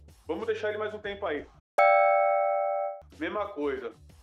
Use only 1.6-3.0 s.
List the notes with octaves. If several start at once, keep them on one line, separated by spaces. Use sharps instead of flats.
D5 F5 G5 E6 C#7